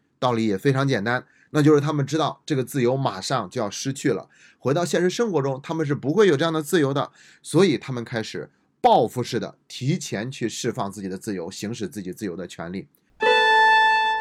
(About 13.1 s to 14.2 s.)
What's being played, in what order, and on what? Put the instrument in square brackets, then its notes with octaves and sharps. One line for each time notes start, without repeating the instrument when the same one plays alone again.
[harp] A4 B4 [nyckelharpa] A5